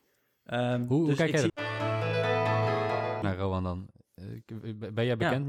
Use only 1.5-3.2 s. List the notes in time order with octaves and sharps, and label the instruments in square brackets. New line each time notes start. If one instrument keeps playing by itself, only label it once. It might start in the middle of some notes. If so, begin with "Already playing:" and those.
[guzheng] A2 [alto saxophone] D4
[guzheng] A2 [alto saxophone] E4
[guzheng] E3 [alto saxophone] B4
[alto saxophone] B4
[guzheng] B3 [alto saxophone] A4
[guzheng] A2 [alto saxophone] A4
[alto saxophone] A4
[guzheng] A2 [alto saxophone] G#4
[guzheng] B2 [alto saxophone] F4
[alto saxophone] B4